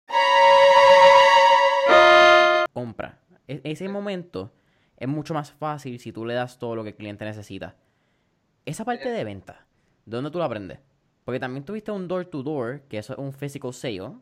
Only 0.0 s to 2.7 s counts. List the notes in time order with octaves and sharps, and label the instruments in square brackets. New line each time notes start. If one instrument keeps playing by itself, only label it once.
[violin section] C#5 A#5 B5
[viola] F4 D#5